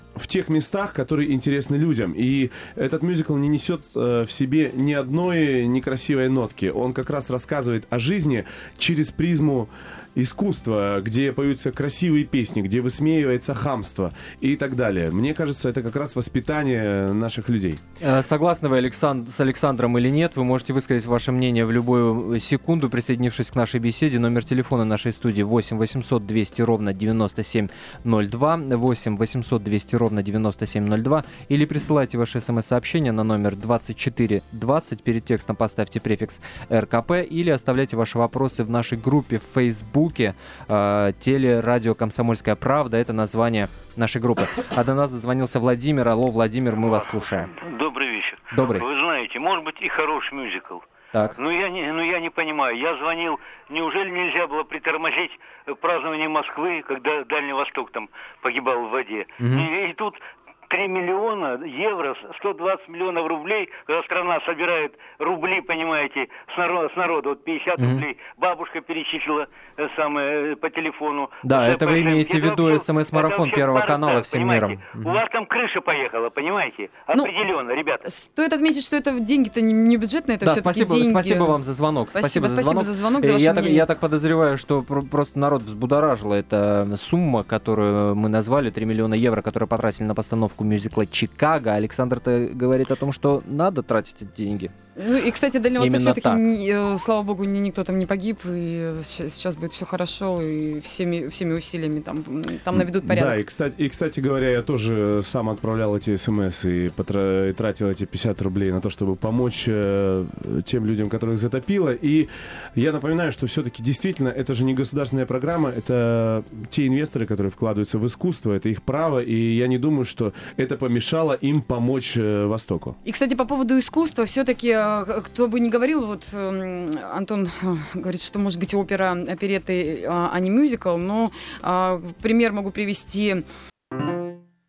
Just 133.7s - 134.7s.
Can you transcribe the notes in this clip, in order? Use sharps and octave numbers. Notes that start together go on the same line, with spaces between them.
C3
D3
F3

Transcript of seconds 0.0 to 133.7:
в тех местах, которые интересны людям. И этот мюзикл не несет э, в себе ни одной некрасивой нотки. Он как раз рассказывает о жизни через призму искусства, где поются красивые песни, где высмеивается хамство и так далее. Мне кажется, это как раз воспитание наших людей. Э, согласны вы Александ... с Александром или нет, вы можете высказать ваше мнение в любую секунду, присоединившись к нашей беседе. Номер телефона нашей студии 8 800 200 ровно 9702, 8 800 200 ровно 9702, или присылайте ваши смс-сообщения на номер 2420, перед текстом поставьте префикс РКП, или оставляйте ваши вопросы в нашей группе в Facebook Фейсбуке. Э, телерадио «Комсомольская правда»— это название нашей группы. А до нас дозвонился Владимир. Алло, Владимир, мы вас слушаем. Добрый вечер. Добрый. Вы знаете, может быть и хороший мюзикл. Так. Ну я, не, ну я не понимаю. Я звонил, неужели нельзя было притормозить празднование Москвы, когда Дальний Восток там погибал в воде? Мгм. И, и тут 3 миллиона евро, 120 миллионов рублей, когда страна собирает рубли, понимаете, с народа, с народа вот 50 Мгм. рублей, бабушка перечислила э, самое э, по телефону. Да, это вы имеете в виду СМС-марафон Первого канала всем понимаете? миром. Мгм. У вас там крыша поехала, понимаете? Ну, Определенно, ребята. Стоит отметить, что это деньги-то не, не бюджетные, это да, все-таки спасибо, деньги. спасибо вам за звонок. Спасибо, за спасибо звонок. за звонок, за Э, я, так, я так подозреваю, что про- просто народ взбудоражила эта сумма, которую мы назвали, 3 миллиона евро, которые потратили на постановку мюзикла «Чикаго». Александр-то говорит о том, что надо тратить эти деньги. Ну и, кстати, Дальний Восток все-таки, э, слава богу, ни- никто там не погиб, и сейчас будет все хорошо, и всеми, всеми усилиями там, там наведут порядок. Да, и кстати, и, кстати говоря, я тоже сам отправлял эти смс и, потра- и тратил эти 50 рублей на то, чтобы помочь э, тем людям, которых затопило. И я напоминаю, что все-таки действительно это же не государственная программа, это те инвесторы, которые вкладываются в искусство, это их право, и я не думаю, что это помешало им помочь э, Востоку. И, кстати, по поводу искусства, все-таки, кто бы ни говорил, вот м, Антон э, говорит, что может быть опера, опереты, а а не мюзикл, но пример могу привести.